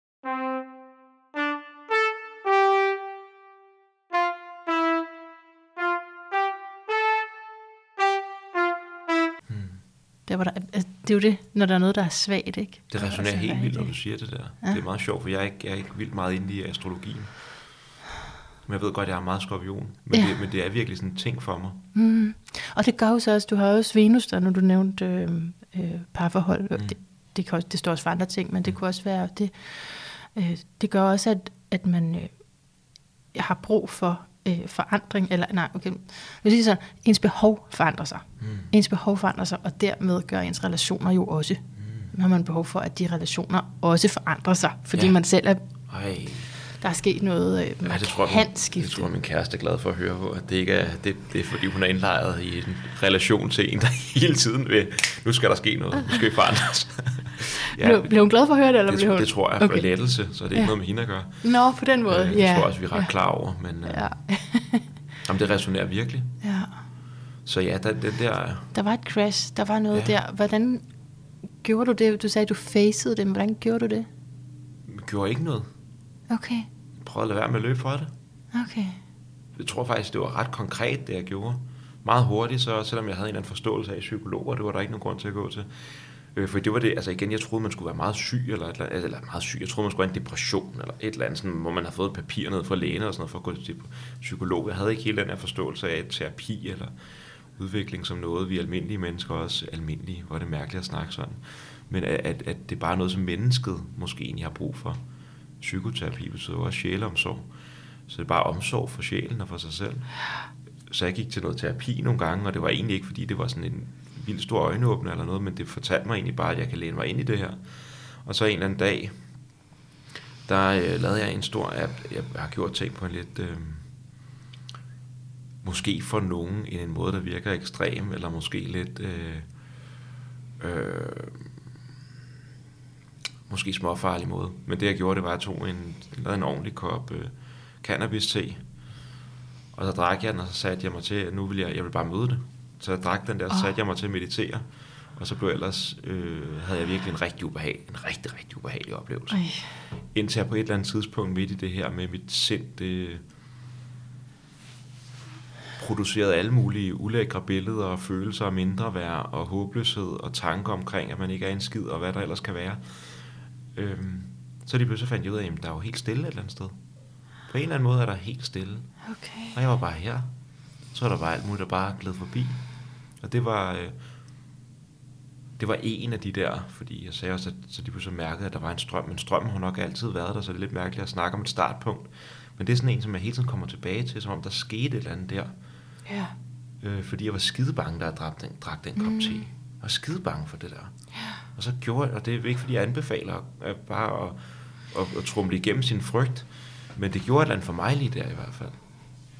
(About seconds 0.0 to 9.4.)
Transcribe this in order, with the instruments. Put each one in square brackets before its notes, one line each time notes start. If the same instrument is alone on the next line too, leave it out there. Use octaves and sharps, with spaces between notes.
[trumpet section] C4
D4
A4
G4
F4
E4
F4
G4
A4
G4
F4
E4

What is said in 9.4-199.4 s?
Mm. Der, hvor der, altså, det er jo det, når der er noget, der er svagt, ikke? Det resonerer Altså, helt vildt, når du siger det der. Ja. Det er meget sjovt, for jeg er ikke, jeg er ikke vildt meget inde i astrologien. Men jeg ved godt, at jeg er meget skorpion. Men, Ja. ja. det, men det er virkelig sådan en ting for mig. Mm. Og det gør jo så også, du har også Venus der, når du nævnte øh, øh, parforhold. Mm. Det, det, kan også, det står også for andre ting, men det kunne også være, det, øh, det gør også, at, at man øh, har brug for øh, forandring, eller nej, okay, vil sige sådan, ens behov forandrer sig. Mm. Ens behov forandrer sig, og dermed gør ens relationer jo også. Mm. har man behov for, at de relationer også forandrer sig, fordi. Ja. man selv er, Ej, der er sket noget øh, ja, det tror jeg, markant skifte. det tror jeg, min kæreste er glad for at høre på. At det ikke er, det, det er fordi, hun er indlejret i en relation til en, der hele tiden vil, nu skal der ske noget, nu skal vi forandres. blev, blev hun glad for at høre det, eller det, blev hun? det tror jeg, for lettelse, så det er ikke Ja. noget med hende at gøre. Nå, på den måde, Øh, det ja. tror jeg også, vi er ret ja. klar over, men øh, Ja. jamen, det resonerer virkelig. ja. Så ja, der, den der, Der var et crash, der var noget ja. Ja. der. Hvordan gjorde du det? Du sagde, du facede det, men hvordan gjorde du det? gjorde ikke noget. Okay, Jeg prøvede at lade være med at løbe fra det. okay. Jeg tror faktisk, det var ret konkret, det jeg gjorde. Meget hurtigt, så selvom jeg havde en eller anden forståelse af psykologer, det var der ikke nogen grund til at gå til. Øh, for det var det, altså igen, jeg troede, man skulle være meget syg, eller, eller, eller meget syg. Jeg troede, man skulle have en depression, eller et eller andet, sådan, hvor man har fået et papir ned fra lægen, og sådan noget, for at gå til psykolog. Jeg havde ikke helt den her forståelse af terapi, eller udvikling som noget, vi almindelige mennesker også almindelige, hvor er det mærkeligt at snakke sådan. Men at, at, det er bare noget, som mennesket måske egentlig har brug for. Psykoterapi betyder jo også sjæleomsorg. Så det er bare omsorg for sjælen og for sig selv. Så jeg gik til noget terapi nogle gange, og det var egentlig ikke, fordi det var sådan en vild stor øjenåbner eller noget, men det fortalte mig egentlig bare, at jeg kan læne mig ind i det her. Og så en eller anden dag, der øh, lavede jeg en stor app. Jeg har gjort ting på en lidt... Øh, måske for nogen en, en måde, der virker ekstrem, eller måske lidt... Øh, øh, måske småfarlig måde. Men det jeg gjorde, det var, at jeg tog en, lavede en ordentlig kop øh, cannabis-te, og så drak jeg den, og så satte jeg mig til, at nu vil jeg, jeg vil bare møde det. Så jeg drak den der, så Åh. satte jeg mig til at meditere, og så blev jeg ellers, øh, havde jeg virkelig en rigtig ubehag, en rigtig, rigtig ubehagelig oplevelse. Ej. Indtil jeg på et eller andet tidspunkt midt i det her med mit sind, det producerede alle mulige ulækre billeder og følelser af mindre værd og håbløshed og tanker omkring, at man ikke er en skid og hvad der ellers kan være. Øhm, så lige pludselig fandt jeg ud af, at der er jo helt stille et eller andet sted. På en eller anden måde er der helt stille. Okay. Og jeg var bare her. Så er der bare alt muligt, der bare gled forbi. Og det var... Øh, det var en af de der, fordi jeg sagde også, at så de pludselig mærkede, at der var en strøm, men strømmen har nok altid været der, så det er lidt mærkeligt at snakke om et startpunkt. Men det er sådan en, som jeg hele tiden kommer tilbage til, som om der skete et eller andet der. Ja. Øh, fordi jeg var skide bange, da jeg drak den, drak den kop te. Jeg var skide bange for det der. Og så gjorde jeg, og det er ikke fordi jeg anbefaler at bare at, at, at trumle igennem sin frygt, men det gjorde et eller andet for mig lige der i hvert fald.